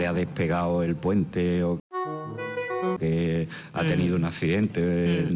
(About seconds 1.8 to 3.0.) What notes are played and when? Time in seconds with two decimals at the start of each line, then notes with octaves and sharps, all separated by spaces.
1.93 F#4
2.06 D#3
2.26 A2
2.38 B4
2.57 B4
2.70 F#4
2.82 F#3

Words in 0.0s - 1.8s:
le ha despegado el puente o